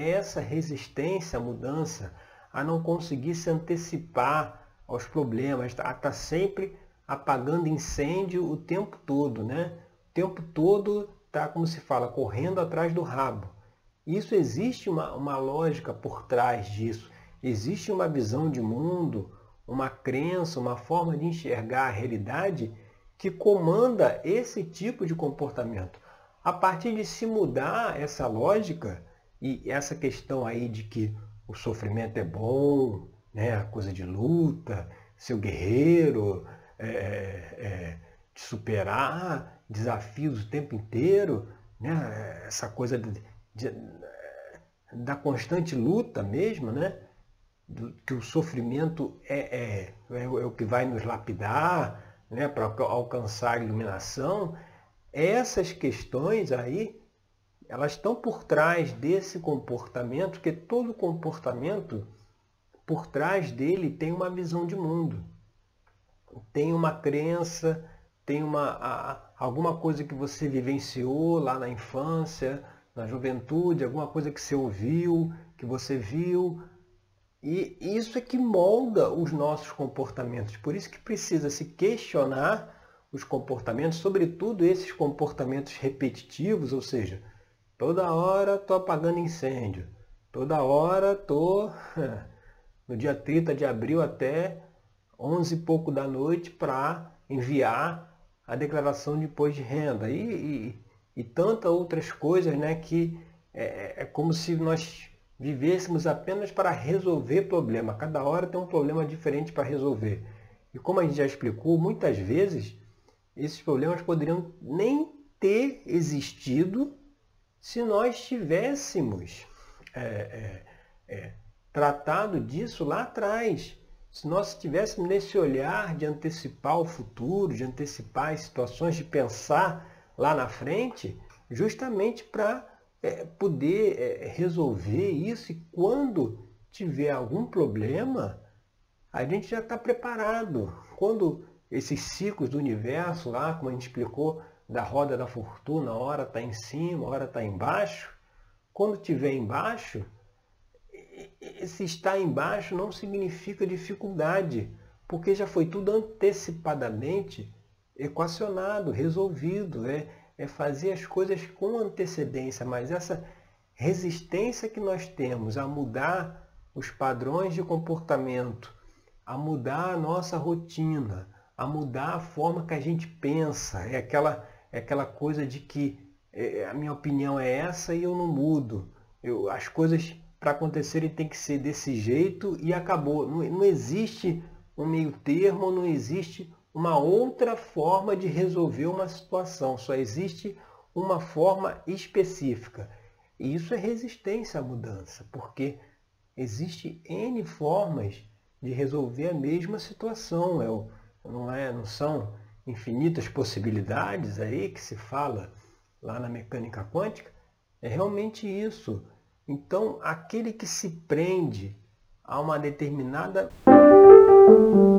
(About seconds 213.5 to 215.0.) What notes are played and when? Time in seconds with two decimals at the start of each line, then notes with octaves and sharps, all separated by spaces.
213.67 C4
213.71 D4
213.90 G4
214.04 G4
214.09 A4
214.28 G4
214.47 A3
214.73 G3